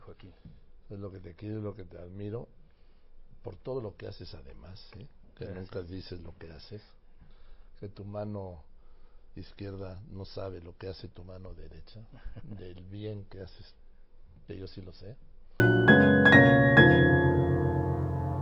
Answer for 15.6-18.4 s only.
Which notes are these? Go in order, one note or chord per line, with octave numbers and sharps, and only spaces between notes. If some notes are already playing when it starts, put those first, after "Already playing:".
Already playing: A#1 A#2 F#3 F#6
F#2 C#3 G#3 B3 G#6
G#6
C#2 B2 A#3 C#4 A#6
F1 D#2 C#3 F3 G#6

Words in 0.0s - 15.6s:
Joaquín. Es lo que te quiero, es lo que te admiro, por todo lo que haces además, ¿sí? que Gracias. nunca dices lo que haces, que tu mano izquierda no sabe lo que hace tu mano derecha, del bien que haces, que yo sí lo sé,